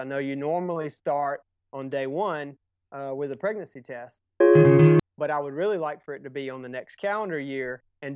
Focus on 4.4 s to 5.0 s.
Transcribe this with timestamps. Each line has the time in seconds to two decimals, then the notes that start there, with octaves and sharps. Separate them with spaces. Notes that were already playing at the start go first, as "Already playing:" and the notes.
Already playing: F4 G#4 C#5
4.55 D#3
4.65 C#3
4.79 D#3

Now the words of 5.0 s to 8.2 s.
but I would really like for it to be on the next calendar year and